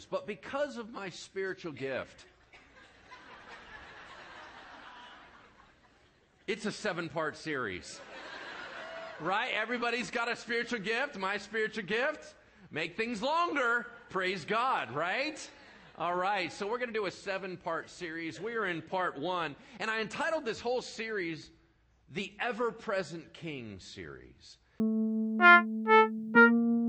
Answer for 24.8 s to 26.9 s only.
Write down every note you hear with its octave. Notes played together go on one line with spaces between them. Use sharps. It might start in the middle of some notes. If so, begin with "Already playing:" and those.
Already playing: A3
F4
A4
A#3 A#4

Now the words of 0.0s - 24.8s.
But because of my spiritual gift, It's a seven part series. right? Everybody's got a spiritual gift. My spiritual gift, make things longer. Praise God, right? All right, so we're going to do a seven part series. We are in part one, and I entitled this whole series the Ever Present King series.